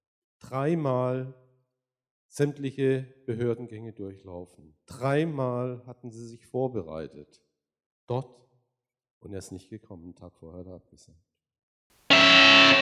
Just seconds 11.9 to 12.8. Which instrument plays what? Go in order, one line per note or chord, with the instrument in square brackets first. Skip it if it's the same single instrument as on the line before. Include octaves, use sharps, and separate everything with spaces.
[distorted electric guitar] C#4 E5